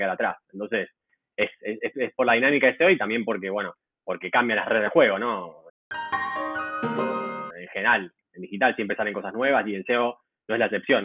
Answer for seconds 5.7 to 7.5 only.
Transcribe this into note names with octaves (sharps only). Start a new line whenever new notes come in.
A#5 G6
G5 C6 C#6 A#6
D#4 C#5
D#6 F#6
D#3 A#3
G3 A#3 C5 D#6